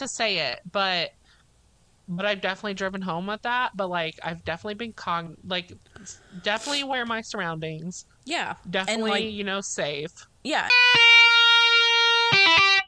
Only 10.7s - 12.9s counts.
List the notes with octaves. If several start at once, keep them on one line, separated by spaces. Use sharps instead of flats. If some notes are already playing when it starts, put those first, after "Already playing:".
Already playing: B4
A#4
G4
E4
G4